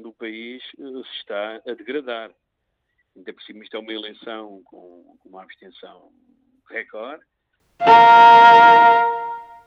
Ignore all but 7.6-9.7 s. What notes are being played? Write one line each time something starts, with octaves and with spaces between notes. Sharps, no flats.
A#4 F5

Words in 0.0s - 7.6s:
do país eh, se está a degradar. Ainda por cima, isto é uma eleição com, com uma abstenção recorde.